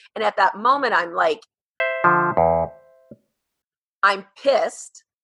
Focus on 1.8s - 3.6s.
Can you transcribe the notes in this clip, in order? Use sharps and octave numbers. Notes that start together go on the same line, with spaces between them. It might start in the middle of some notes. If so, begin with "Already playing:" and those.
Already playing: C5 E5
D3 F3
E2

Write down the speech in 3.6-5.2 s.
I'm pissed